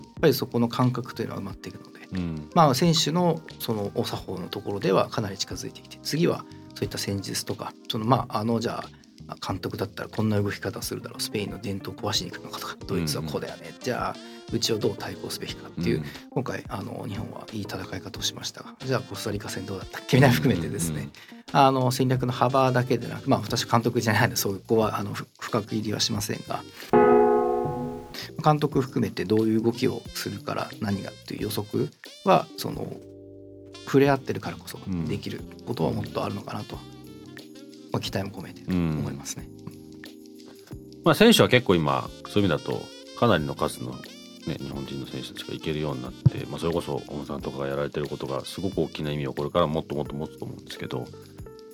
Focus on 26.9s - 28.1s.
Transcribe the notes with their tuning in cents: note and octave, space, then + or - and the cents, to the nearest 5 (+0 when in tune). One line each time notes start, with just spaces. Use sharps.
B3 +0 F4 +40 G#4 +20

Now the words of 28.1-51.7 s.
監督含めてどういう動きをするから何がっていう予測はその触れ合ってるからこそうんできることはもっとあるのかなと、まあ、期待も込めて思いますね。まあ、選手は結構今そういう意味だとかなりの数の、ね、日本人の選手たちがいけるようになって、まあ、それこそ小野さんとかがやられてることがすごく大きな意味をこれからもっともっと持つと思うんですけど